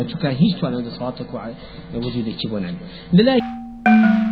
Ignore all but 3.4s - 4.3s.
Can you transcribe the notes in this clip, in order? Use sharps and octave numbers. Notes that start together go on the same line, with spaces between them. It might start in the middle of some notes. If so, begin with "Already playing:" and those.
Already playing: A#3
A3
G3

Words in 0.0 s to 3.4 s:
چکا هیچ توانو دو صلاتك وجودك چبونن للا